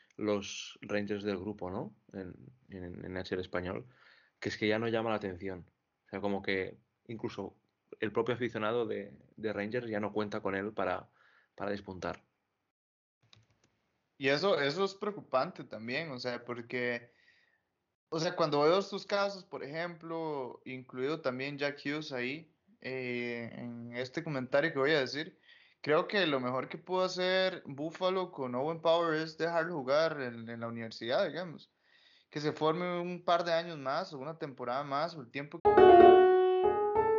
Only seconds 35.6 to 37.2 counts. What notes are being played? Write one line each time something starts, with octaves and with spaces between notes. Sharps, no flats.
G#4
F#4
F4
F#4
G#4
A4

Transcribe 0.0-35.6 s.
los Rangers del grupo, ¿no? En, en, en español, que es que ya no llama la atención. O sea, como que incluso el propio aficionado de, de Rangers ya no cuenta con él para, para despuntar. Y eso, eso es preocupante también, o sea, porque o sea, cuando veo estos casos, por ejemplo, incluido también Jack Hughes ahí, eh, en este comentario que voy a decir, creo que lo mejor que pudo hacer Buffalo con Owen Power es dejarlo jugar en, en la universidad, digamos. Que se forme un par de años más o una temporada más o el tiempo